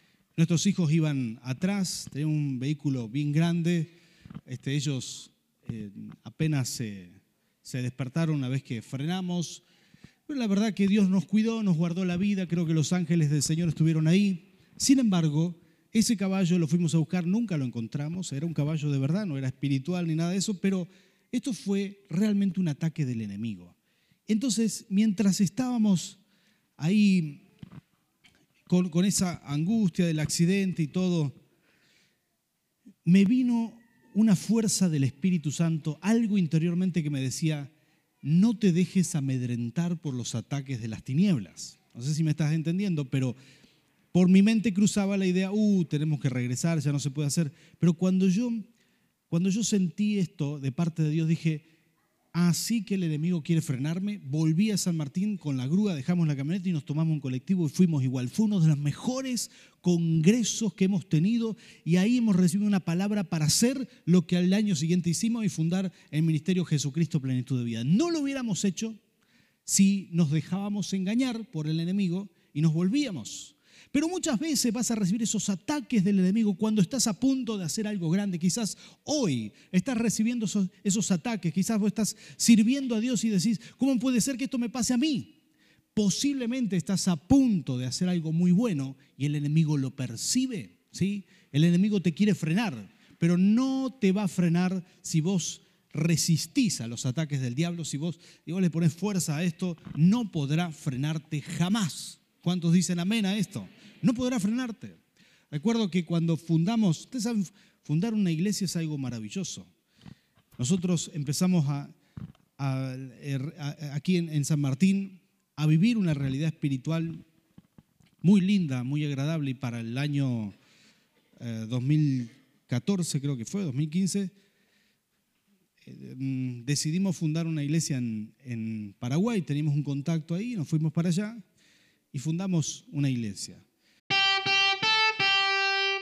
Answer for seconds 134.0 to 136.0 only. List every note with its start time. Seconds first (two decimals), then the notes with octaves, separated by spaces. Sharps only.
134.11 G4
134.46 G4
134.83 A4
135.20 G4